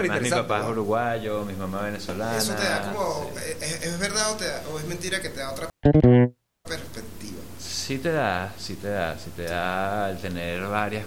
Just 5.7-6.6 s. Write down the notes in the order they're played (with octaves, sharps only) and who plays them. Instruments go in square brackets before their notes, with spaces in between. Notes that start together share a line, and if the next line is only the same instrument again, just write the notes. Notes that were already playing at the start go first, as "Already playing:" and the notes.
[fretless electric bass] D3
D#3
B2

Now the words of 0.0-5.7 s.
Mi interesante, papá es ¿no? uruguayo, mi mamá venezolana. Eso te da como. sí. ¿Es, es verdad o, te da- o es mentira que te da otra